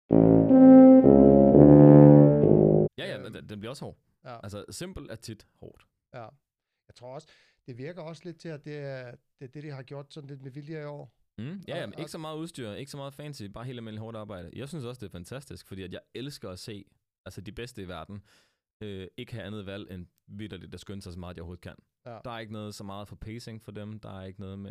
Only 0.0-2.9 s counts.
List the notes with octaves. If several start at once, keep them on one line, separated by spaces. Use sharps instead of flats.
A1
C4
C#2
D2
G#1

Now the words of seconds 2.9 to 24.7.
Ja, ja, Øhm, den, bliver også hård. ja, Altså, simpel er tit hårdt. ja. Jeg tror også, det virker også lidt til, at det er det, det de har gjort sådan lidt med vilje i år. Mm, ja, ja, Og- men ikke så meget udstyr, ikke så meget fancy, bare helt almindeligt hårdt arbejde. Jeg synes også, det er fantastisk, fordi at jeg elsker at se altså de bedste i verden øh, ikke have andet valg end vidderligt at skynde sig så meget, de overhovedet kan. Ja. Der er ikke noget så meget for pacing for dem, der er ikke noget med,